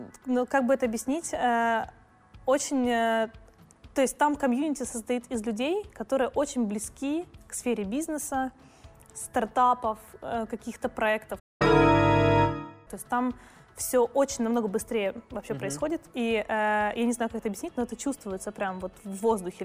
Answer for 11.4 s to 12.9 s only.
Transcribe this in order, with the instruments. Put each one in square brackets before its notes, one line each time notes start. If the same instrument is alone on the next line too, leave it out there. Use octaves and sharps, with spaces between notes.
[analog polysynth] G#1 D3 E4 A#4 D#6 G#6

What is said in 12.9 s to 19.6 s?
То есть там все очень намного быстрее вообще Мгм. происходит. И э, я не знаю, как это объяснить, но это чувствуется прям вот в воздухе